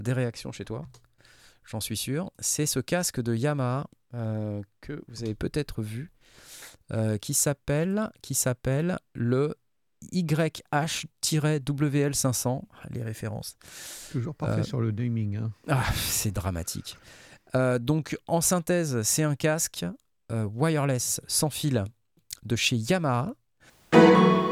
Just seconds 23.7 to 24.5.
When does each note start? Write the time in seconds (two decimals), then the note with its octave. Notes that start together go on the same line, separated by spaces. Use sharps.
23.92 E3 F#3 A3 B4
24.15 C#6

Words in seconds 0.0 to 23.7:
des réactions chez toi. J'en suis sûr. C'est ce casque de Yamaha euh, que vous avez peut-être vu, euh, qui s'appelle qui s'appelle le YH-WL500. Les références. Toujours parfait sur le naming. hein. Ah, c'est dramatique. Donc, en synthèse, c'est un casque wireless sans fil de chez Yamaha.